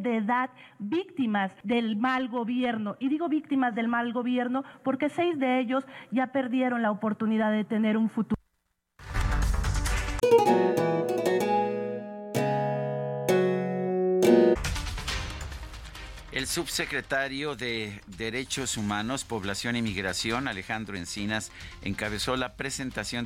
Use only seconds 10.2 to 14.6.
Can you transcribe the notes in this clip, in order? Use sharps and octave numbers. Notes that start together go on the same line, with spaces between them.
B4
A#4
G#4
A#2 F#3 G#3 B3 F#4
E3 E4
F#4
E4
F#3 F#4
G#3 G#4
C#3 G#3 B3
F#3 F#4
A#2 G#3 B3